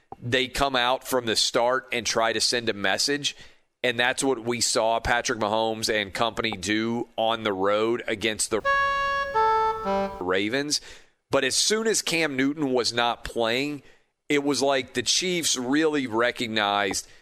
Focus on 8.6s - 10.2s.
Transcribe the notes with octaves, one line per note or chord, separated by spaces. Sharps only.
C#5
A4
G3